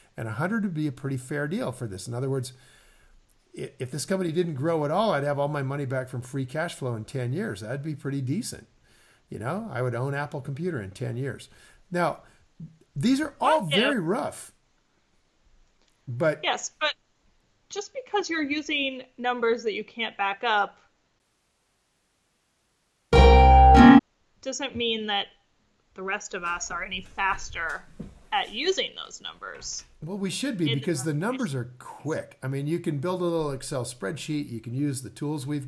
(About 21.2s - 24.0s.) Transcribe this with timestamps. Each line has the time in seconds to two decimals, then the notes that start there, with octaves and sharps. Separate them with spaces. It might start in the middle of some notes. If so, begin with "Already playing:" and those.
23.13 C2 A#4 G5
23.75 A#3 C4 C#4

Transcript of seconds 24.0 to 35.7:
doesn't mean that the rest of us are any faster at using those numbers. Well, we should be because the numbers are quick. I mean, you can build a little Excel spreadsheet, you can use the tools we've